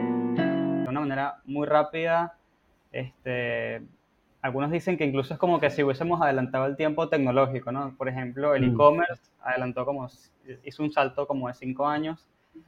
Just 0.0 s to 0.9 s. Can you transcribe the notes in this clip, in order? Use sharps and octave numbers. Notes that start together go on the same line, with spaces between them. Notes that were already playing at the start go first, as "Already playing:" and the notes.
Already playing: A#2 F#3 B3 D4
F#2 C#3 E4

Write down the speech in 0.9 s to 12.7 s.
una manera muy rápida. Este, algunos dicen que incluso es como que si hubiésemos adelantado el tiempo tecnológico, ¿no? Por ejemplo, el Mm. e-commerce adelantó como, hizo un salto como de 5 años.